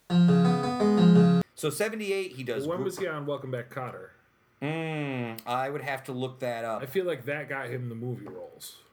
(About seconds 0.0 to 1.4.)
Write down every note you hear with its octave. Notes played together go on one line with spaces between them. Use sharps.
F3
C#3
B3
B3
G#3
F3
C#3